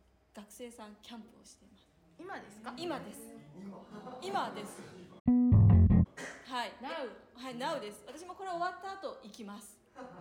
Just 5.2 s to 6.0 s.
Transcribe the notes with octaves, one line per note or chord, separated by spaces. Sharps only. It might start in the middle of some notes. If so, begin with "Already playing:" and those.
B3
E1 G#2
F2 A3
E1 F2 F3 G#3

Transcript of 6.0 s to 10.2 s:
はい。Now はい、Now です。私もこれ終わった後行きます。